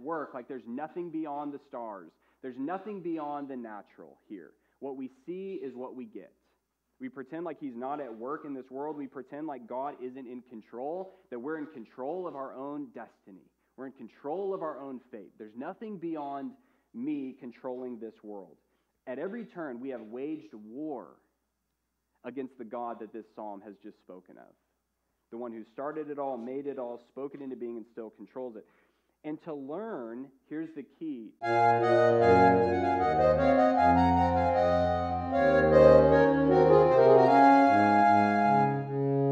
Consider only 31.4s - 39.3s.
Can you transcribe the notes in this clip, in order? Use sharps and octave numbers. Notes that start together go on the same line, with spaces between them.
A#2 F5 G#5
A#2 D#5 F#5
F#2 F5 G#5
F#2 G#5
F#5
F5 G#5
D#2 D#5 F#5
C5 D#5
C4 C#5 F5
D#5 F#5
F2 F5 G#5
F#5 A#5
C4 F#5 A#5
F5 G#5
F2 D#5 F#5
C4
D#2 C#5 F5
C#4 C5 D#5
D#2 A#4 C#5
C4 F#4 A#4
F4 G#4
C3 C5
A#4
G#4
F#4 A#4
A#5
C#4 F5 G#5
G#2
G#2
C#3
C#3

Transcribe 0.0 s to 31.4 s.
work, like there's nothing beyond the stars. There's nothing beyond the natural here. What we see is what we get. We pretend like He's not at work in this world. We pretend like God isn't in control, that we're in control of our own destiny. We're in control of our own fate. There's nothing beyond me controlling this world. At every turn, we have waged war against the God that this psalm has just spoken of the one who started it all, made it all, spoke it into being, and still controls it. And to learn, here's the key